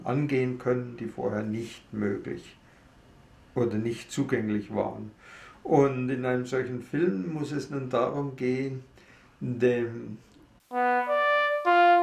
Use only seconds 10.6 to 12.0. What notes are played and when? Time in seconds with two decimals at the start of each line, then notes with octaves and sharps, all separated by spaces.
10.73 B3
11.08 D5
11.66 F4